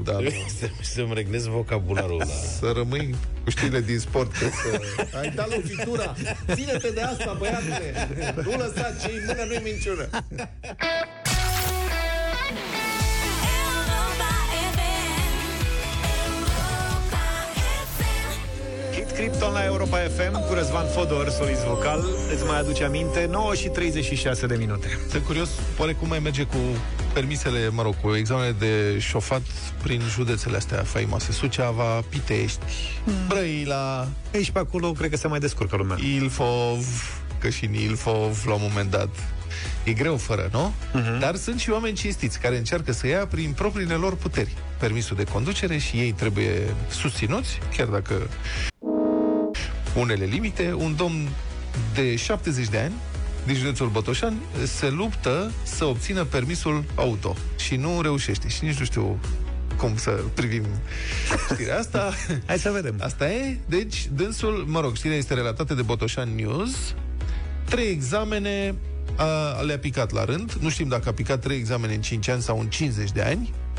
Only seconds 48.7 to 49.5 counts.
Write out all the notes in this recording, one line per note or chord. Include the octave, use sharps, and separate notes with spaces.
G#3 A3 B3 D#4